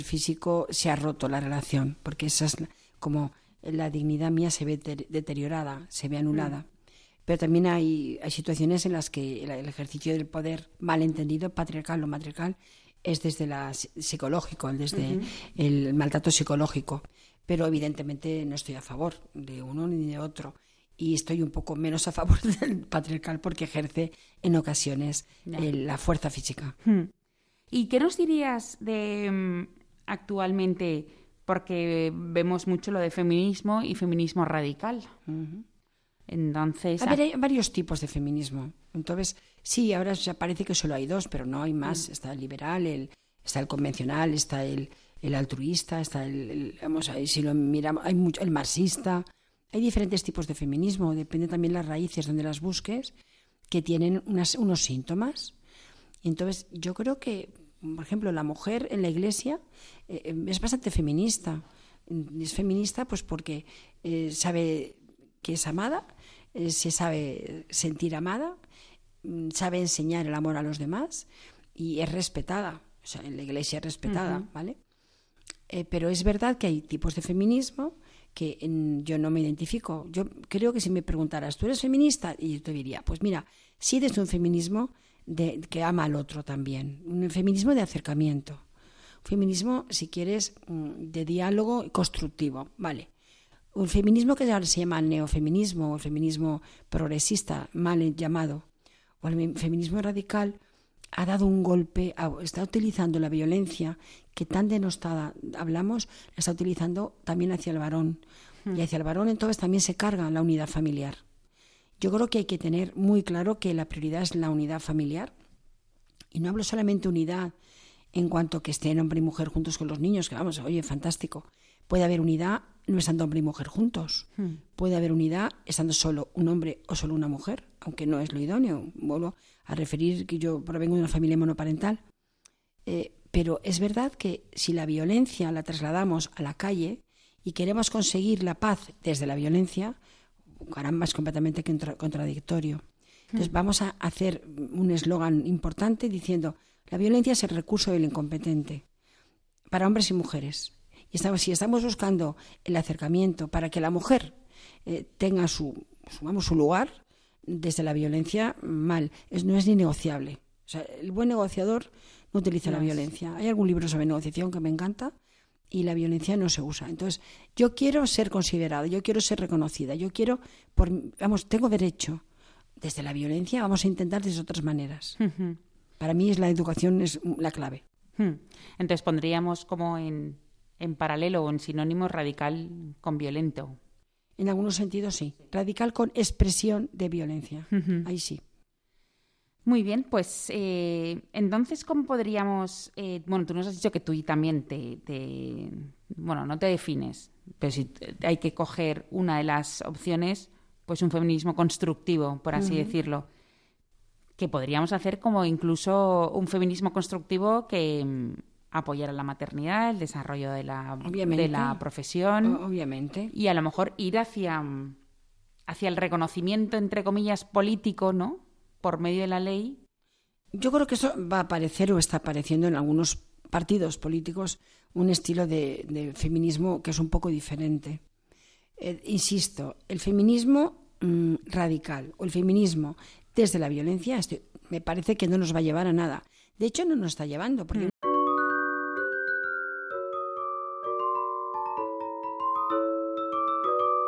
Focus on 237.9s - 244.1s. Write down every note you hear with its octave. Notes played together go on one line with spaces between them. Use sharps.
D4 F#4 B4 D5 C#6
C#6
D#6
F#6
G6
G4 C5 F#6
G6
F#6
F6
F#4 A#4 C#5 E6
D#6
D6
F#4 A#4 D5 D6
C6
B5
A5
A#5
E4 A4 C#5 B5
A#5
B5
C6
D#6
E4 A4 C#5 E6
E6
D6
E6
F#4 B4 D5 D#6
D6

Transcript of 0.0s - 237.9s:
físico, se ha roto la relación, porque esa es como la dignidad mía se ve ter- deteriorada, se ve anulada. Pero también hay, hay situaciones en las que el, el ejercicio del poder malentendido, patriarcal o matriarcal, es desde la psi- psicológico, desde el maltrato psicológico. Pero evidentemente no estoy a favor de uno ni de otro. Y estoy un poco menos a favor del patriarcal porque ejerce en ocasiones eh, la fuerza física. Hmm. ¿Y qué nos dirías de mm, actualmente? Porque vemos mucho lo de feminismo y feminismo radical. Entonces, A ver, hay varios tipos de feminismo. Entonces, sí, ahora ya parece que solo hay dos, pero no hay más. Está el liberal, el, está el convencional, está el, el altruista, está el, el- vamos a si lo miramos, hay mucho, el marxista. Hay diferentes tipos de feminismo, depende también las raíces donde las busques, que tienen unas, unos síntomas. Entonces, yo creo que, por ejemplo, la mujer en la iglesia eh, eh, es bastante feminista. Mm, Es feminista pues porque eh, sabe que es amada, eh, se sabe sentir amada, mm, sabe enseñar el amor a los demás y es respetada. O sea, en la iglesia es respetada, ¿vale? Eh, pero es verdad que hay tipos de feminismo que yo no me identifico. Yo creo que si me preguntaras, ¿tú eres feminista? Y yo te diría, pues mira, sí desde un feminismo de, que ama al otro también, un feminismo de acercamiento, un feminismo, si quieres, mm, de diálogo constructivo, ¿vale? Un feminismo que ahora se llama neofeminismo o el feminismo progresista, mal llamado, o el feminismo radical, ha dado un golpe, está utilizando la violencia que tan denostada hablamos, la está utilizando también hacia el varón. Y hacia el varón entonces también se carga la unidad familiar. Yo creo que hay que tener muy claro que la prioridad es la unidad familiar. Y no hablo solamente unidad en cuanto que estén hombre y mujer juntos con los niños, que vamos, oye, fantástico. Puede haber unidad no estando hombre y mujer juntos. Puede haber unidad estando solo un hombre o solo una mujer, aunque no es lo idóneo. Vuelvo a referir que yo provengo de una familia monoparental. Eh, pero es verdad que si la violencia la trasladamos a la calle y queremos conseguir la paz desde la violencia, caramba, es completamente contradictorio. Entonces vamos a hacer un eslogan importante diciendo, la violencia es el recurso del incompetente para hombres y mujeres. Y estamos, si estamos buscando el acercamiento para que la mujer eh, tenga su, su, su lugar desde la violencia, mal. Es, no es ni negociable. O sea, el buen negociador no utiliza la violencia. Hay algún libro sobre negociación que me encanta y la violencia no se usa. Entonces, yo quiero ser considerada, yo quiero ser reconocida, yo quiero, por, vamos, tengo derecho desde la violencia, vamos a intentar desde otras maneras. Para mí es la educación es la clave. Entonces pondríamos como en, en paralelo o en sinónimo radical con violento. En algunos sentidos sí. Radical con expresión de violencia. Ahí sí. Muy bien, pues eh, entonces, ¿cómo podríamos...? Eh, bueno, tú nos has dicho que tú también te, te, Bueno, no te defines, pero si hay que coger una de las opciones, pues un feminismo constructivo, por así decirlo, que podríamos hacer como incluso un feminismo constructivo que mm, apoyara la maternidad, el desarrollo de la, de la profesión. Obviamente. Y a lo mejor ir hacia, hacia el reconocimiento, entre comillas, político, ¿no? por medio de la ley. Yo creo que eso va a aparecer o está apareciendo en algunos partidos políticos un estilo de, feminismo que es un poco diferente. Eh, insisto, el feminismo mm, radical o el feminismo desde la violencia me parece que no nos va a llevar a nada. De hecho, no nos está llevando, porque hay mm.